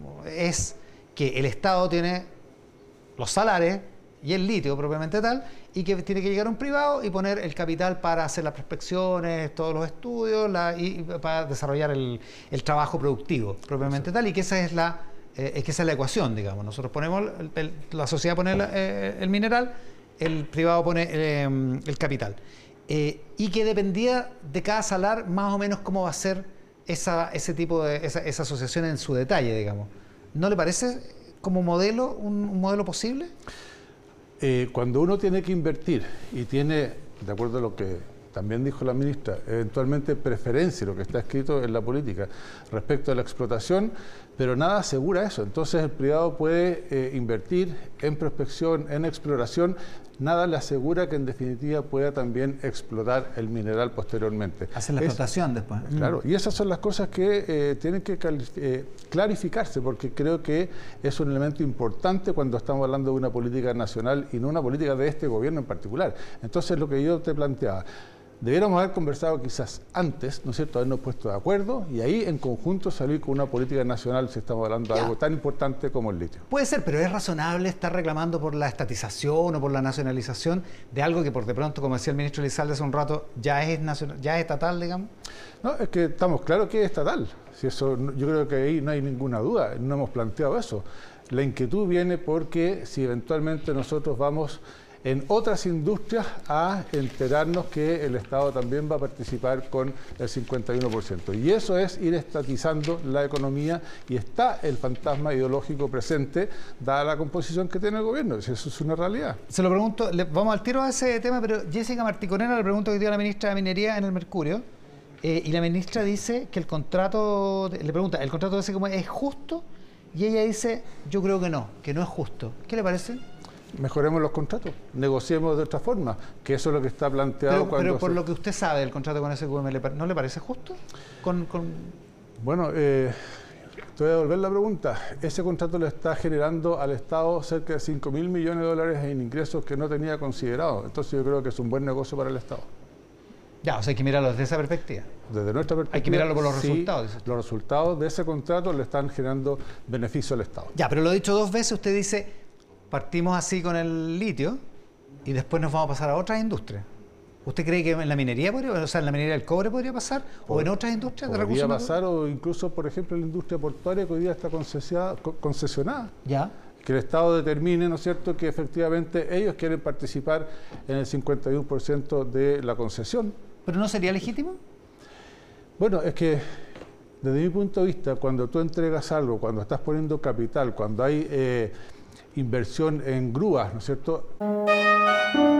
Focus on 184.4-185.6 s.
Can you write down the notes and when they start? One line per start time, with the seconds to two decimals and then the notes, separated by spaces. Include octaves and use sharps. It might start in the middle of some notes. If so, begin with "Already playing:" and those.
Already playing: G#3
184.67 D#5
185.06 F#5
185.34 D4